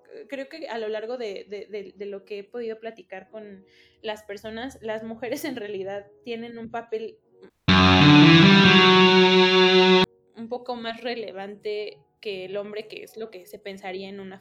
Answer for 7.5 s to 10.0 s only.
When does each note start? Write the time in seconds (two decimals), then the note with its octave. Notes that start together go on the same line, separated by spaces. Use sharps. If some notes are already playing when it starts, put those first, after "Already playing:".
7.69 F#2
8.00 D3
8.22 E3
8.43 G3
8.65 F#3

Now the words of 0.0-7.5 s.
creo que a lo largo de, de- de- de lo que he podido platicar con las personas, las mujeres en realidad tienen un papel